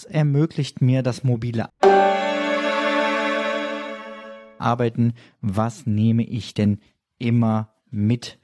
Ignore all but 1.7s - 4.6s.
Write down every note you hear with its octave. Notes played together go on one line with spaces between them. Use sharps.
G3 A3 D4 C#5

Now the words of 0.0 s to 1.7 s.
ermöglicht mir das mobile